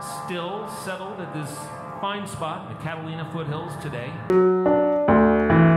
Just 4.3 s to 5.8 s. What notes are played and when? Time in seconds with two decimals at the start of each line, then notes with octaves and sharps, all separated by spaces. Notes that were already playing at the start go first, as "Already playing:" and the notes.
Already playing: F#3
4.66 D4
5.08 D2
5.50 E3